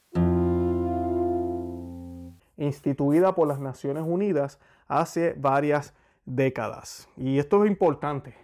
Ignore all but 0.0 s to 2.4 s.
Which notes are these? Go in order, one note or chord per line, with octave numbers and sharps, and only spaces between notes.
F2 E4 F4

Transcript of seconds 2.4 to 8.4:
instituida por las Naciones Unidas hace varias décadas. Y esto es importante.